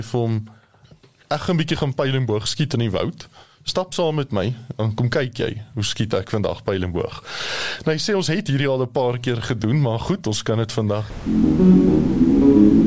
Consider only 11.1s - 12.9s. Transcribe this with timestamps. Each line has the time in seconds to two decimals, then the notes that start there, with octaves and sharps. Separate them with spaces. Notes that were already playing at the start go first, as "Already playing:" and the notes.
11.26 F1
11.43 D#2
11.58 F#3
11.73 F#1
11.87 D#2
12.02 C2
12.15 E2
12.28 C#2
12.41 C#3
12.54 G#2
12.70 A1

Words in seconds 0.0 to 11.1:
vir hom ek gaan 'n bietjie gaan pyl en boog skiet in die woud. Stap saam met my en kom kyk jy hoe skiet ek vandag pyl en boog. Nou hy sê ons het hierdie al 'n paar keer gedoen, maar goed, ons kan dit vandag